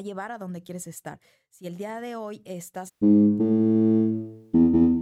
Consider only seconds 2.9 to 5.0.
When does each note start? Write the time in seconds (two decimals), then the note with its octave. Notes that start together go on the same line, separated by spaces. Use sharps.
3.02 G#2
3.40 A2
4.54 E2
4.73 E2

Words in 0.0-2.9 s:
a llevar a donde quieres estar. Si el día de hoy estás